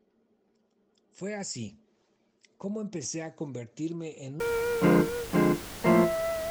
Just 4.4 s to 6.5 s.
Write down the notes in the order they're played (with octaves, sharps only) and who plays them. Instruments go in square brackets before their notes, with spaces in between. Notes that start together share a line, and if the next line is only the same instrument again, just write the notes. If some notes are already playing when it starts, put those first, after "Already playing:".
Already playing: [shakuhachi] A#4
[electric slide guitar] F2 D3 F3 G#3
F2 D3 F3 G#3
[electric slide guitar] A2 F3 A#3 [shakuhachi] E5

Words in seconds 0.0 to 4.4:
Fue así como empecé a convertirme en